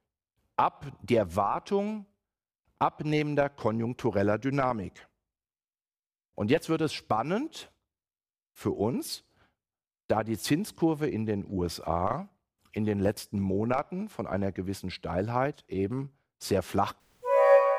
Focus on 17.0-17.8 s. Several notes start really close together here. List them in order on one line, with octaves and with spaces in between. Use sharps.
B4 C#5 D#5 G5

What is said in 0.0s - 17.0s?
ab der Wartung abnehmender konjunktureller Dynamik. Und jetzt wird es spannend für uns, da die Zinskurve in den USA in den letzten Monaten von einer gewissen Steilheit eben sehr flach